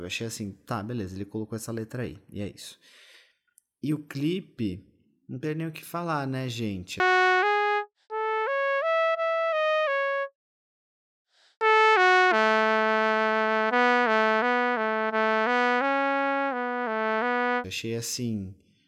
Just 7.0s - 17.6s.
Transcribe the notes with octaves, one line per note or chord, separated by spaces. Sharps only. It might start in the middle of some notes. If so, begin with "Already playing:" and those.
Already playing: F#4
G#4
A4
C#5
E5
E5
D#5
C#5
A4
F#4
A3
B3
A3
B3
A3
A3
B3
C#4
B3
A3
B3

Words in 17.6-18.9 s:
Achei assim.